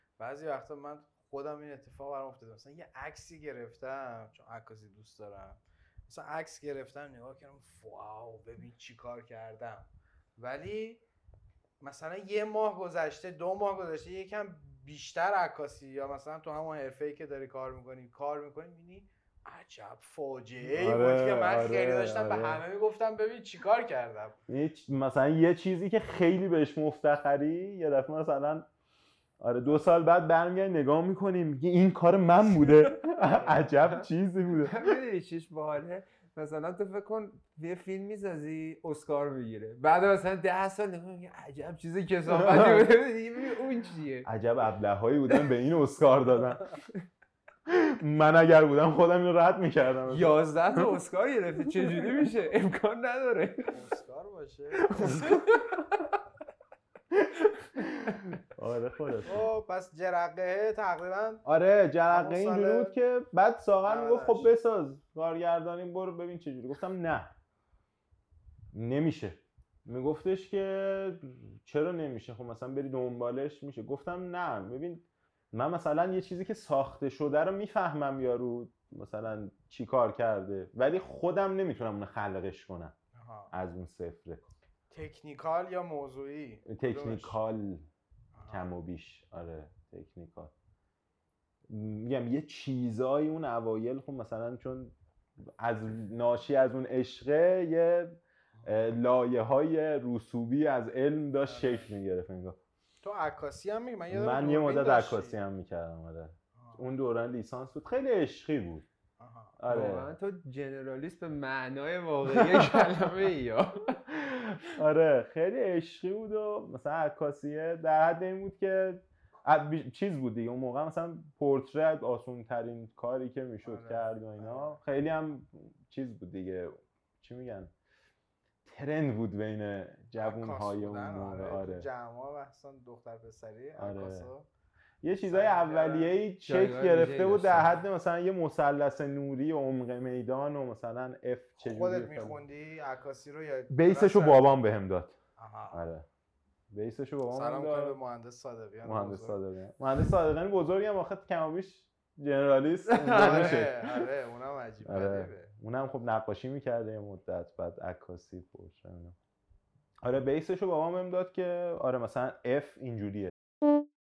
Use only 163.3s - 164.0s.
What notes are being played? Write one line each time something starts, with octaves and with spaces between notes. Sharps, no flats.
D4